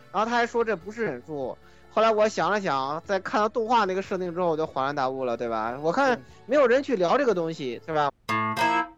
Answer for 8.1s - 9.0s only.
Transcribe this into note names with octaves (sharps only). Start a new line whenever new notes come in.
A2
F3 A#3 E4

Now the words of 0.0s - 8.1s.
然后他还说这不是忍术。后来我想了想，在看到动画那个设定之后，我就恍然大悟了，对吧？我看没有人去聊这个东西，对吧？